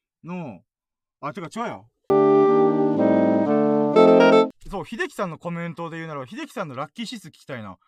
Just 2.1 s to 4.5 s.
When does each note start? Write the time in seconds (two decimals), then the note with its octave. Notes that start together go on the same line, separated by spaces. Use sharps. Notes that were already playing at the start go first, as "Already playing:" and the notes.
Already playing: D3 A3 D4 G4
2.45 D#3 A#3 D4
2.94 A2 G3 C4 D#4
3.44 D3 A3 D4
3.93 F3 A3 C4 D#4 A4
4.06 A4
4.18 A#4
4.31 A4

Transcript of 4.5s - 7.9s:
そう、秀樹さんのコメントで言うなら、秀樹さんのラッキー指数聞きたいな。